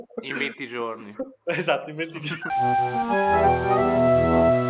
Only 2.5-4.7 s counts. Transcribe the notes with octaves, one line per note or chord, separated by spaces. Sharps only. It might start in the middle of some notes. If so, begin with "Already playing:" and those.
Already playing: G5
B2
B2
A#3
G3 G#5
E2
E5
B2 G5
G3
D#5
E2 E5
B2
E2
B2
B2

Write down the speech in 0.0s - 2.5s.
In 20 giorni. Esatto, in 20 giorni.